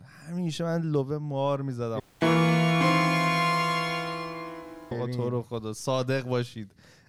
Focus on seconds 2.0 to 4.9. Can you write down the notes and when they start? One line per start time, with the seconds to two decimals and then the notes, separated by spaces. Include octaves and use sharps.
2.22 E3 A#3 E4 F4 C#6
2.80 D#3 C4 C6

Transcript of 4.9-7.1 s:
آقا. تو رو خدا صادق باشید.